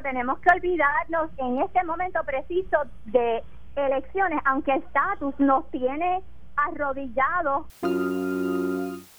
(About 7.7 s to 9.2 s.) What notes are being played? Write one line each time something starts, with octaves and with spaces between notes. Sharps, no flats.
F#2 F4 D#6 F6